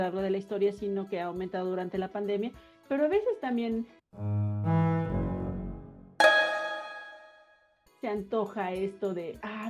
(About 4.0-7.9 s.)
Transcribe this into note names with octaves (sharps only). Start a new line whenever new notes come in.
G#2
E3
F#1
D#5 G#5